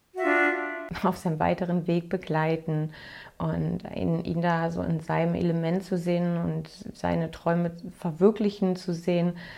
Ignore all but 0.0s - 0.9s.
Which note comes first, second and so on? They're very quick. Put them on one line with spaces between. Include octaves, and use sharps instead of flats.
F#4 E5 F4 D4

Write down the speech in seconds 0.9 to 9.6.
auf seinem weiteren Weg begleiten und ihn, ihn da so in seinem Element zu sehen und seine Träume verwirklichen zu sehen,